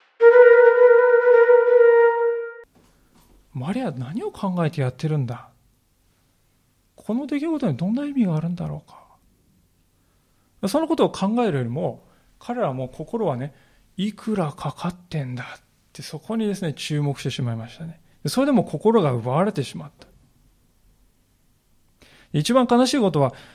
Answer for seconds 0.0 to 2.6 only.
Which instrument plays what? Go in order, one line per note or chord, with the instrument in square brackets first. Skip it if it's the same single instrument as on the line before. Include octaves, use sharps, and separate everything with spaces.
[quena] A#4
B4
A#4
B4
A#4
B4
A#4
B4
A#4
B4
A#4
B4
A#4
B4
A#4